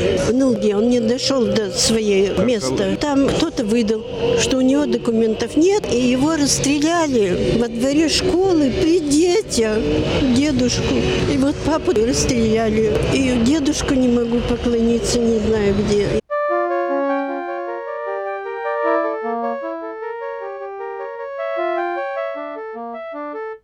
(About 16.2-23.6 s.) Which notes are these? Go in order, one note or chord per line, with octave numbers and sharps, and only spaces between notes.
D5
F4
C#5
C#4
G5
F4
C#5
A#4
D5
G4
G5
A#4
D5
E4
A4
A#3
C#5
E4
A4
A#4
C#5
G4
G4
A#4
C#5
C#5
E5
F4
G5
C#5
E5
D4
A4
A#3
E5
D4
A4